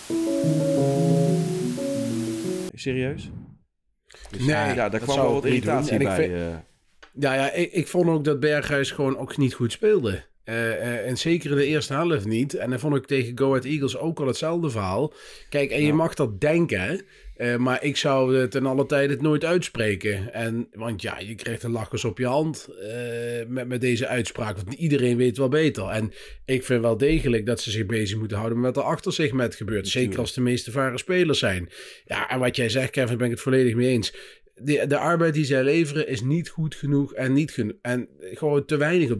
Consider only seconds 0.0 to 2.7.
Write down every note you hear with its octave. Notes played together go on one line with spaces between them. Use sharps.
E4
C#4
D#3
C#4
C#3
E3
C#3
F#3
F#3
B3
C#4
A#2
E4
E4
F#3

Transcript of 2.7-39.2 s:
Serieus? Dus, Nee, ja, daar kwam wel wat irritatie bij. vind- eh. Ja, ja ik, ik vond ook dat Berghuis gewoon ook niet goed speelde. Eh, en zeker in de eerste helft niet. En dan vond ik tegen Go Ahead Eagles ook al hetzelfde verhaal. Kijk, en je mag dat denken. Eh, maar ik zou het ten alle tijde het nooit uitspreken. En, want ja, je krijgt een lachers op je hand eh, met, met deze uitspraak. Want iedereen weet wel beter. En ik vind wel degelijk dat ze zich bezig moeten houden met wat er achter zich met gebeurt. Zeker als de meeste varen spelers zijn. Ja, en wat jij zegt, Kevin, ben ik het volledig mee eens de, de arbeid die zij leveren is niet goed genoeg en, niet geno- en gewoon te weinig op